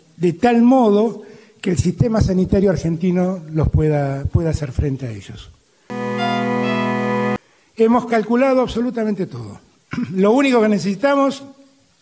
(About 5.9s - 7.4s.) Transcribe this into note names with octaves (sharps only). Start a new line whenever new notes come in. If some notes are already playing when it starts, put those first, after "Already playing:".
Already playing: B2 G#3 B3
F5
E5